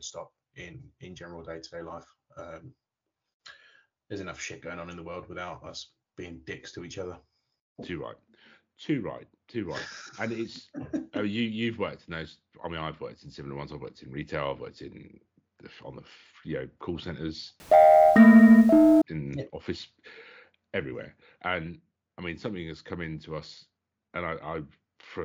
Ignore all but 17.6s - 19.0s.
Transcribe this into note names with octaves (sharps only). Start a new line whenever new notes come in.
D#5 F5 G5
A3 A#3 A#6
D#4 E5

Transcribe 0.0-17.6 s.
stop in in general day to day life. Um, there's enough shit going on in the world without us being dicks to each other. Too right. Too right. Too right. And it's oh, you you've worked in those. I mean, I've worked in similar ones. I've worked in retail. I've worked in the, on the you know call centers